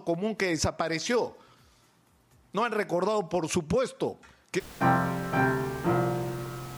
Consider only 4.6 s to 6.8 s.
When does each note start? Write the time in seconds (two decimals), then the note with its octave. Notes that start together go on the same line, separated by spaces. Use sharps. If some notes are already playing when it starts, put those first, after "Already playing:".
4.81 F2 C3 G3 G5
5.32 D2 C3 G3 G5
5.84 C2 A#2 F3